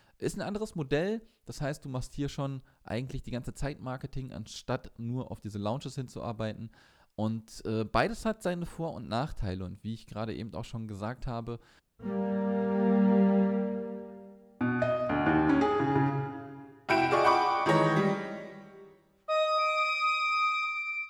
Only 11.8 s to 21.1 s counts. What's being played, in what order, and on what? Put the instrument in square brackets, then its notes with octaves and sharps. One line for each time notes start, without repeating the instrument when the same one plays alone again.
[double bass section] G3 A#3
[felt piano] B2
D#5
D2
D#2
C#4
G#4
C#3
C#3
[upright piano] F1 E4 F#4 G5 D7 E7
F4 G#4 D5 D#5 C#6
D#5 F#5 G5 B5 C#6 D6
D#3 E3 G#3 C#5 A#6
G3
[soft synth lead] D#5 [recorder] D#6
[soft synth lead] D7